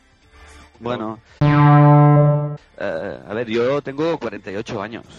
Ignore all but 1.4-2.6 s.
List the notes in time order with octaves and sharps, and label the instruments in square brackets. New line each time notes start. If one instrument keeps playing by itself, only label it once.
[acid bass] D3